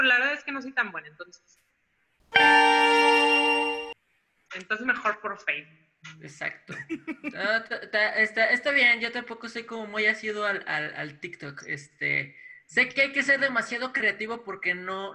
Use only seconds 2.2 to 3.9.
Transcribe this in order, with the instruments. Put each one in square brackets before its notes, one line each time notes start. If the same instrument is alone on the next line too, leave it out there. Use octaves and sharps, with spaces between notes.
[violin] D4 F7 [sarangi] A#4 [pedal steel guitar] G5 A5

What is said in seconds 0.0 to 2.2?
pero la verdad es que no soy tan buena, entonces.